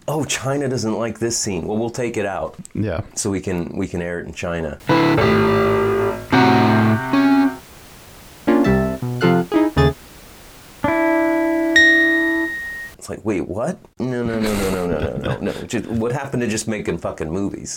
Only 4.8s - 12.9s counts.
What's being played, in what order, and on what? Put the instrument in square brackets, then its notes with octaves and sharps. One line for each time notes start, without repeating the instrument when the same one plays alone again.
[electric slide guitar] D3 E4 [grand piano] B4
[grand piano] G#1 A2 [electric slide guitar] G4 A4
[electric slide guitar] A2 F#5 A#5 [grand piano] C3 F#4
[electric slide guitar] C#4
[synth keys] A#3 C#4 D4 F4
C2 C3 G3 E5 A5
B2
C3 F3 F4 A4 F5 F#6
D#4 E4 G#4
D#2 C#3 A3 G#4 A6
[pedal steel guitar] D4 E4
[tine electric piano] A#6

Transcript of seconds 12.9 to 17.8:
It's like, wait, what? No, no, no, no, no, no, no, no, no. Just, what happened to just making fucking movies?